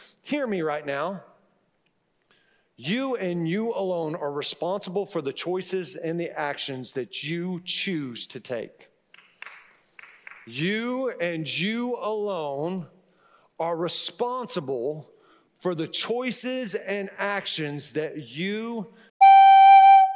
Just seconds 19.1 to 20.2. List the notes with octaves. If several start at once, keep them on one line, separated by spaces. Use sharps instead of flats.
G5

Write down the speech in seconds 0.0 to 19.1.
hear me right now. You and you alone are responsible for the choices and the actions that you choose to take. You and you alone are responsible for the choices and actions that you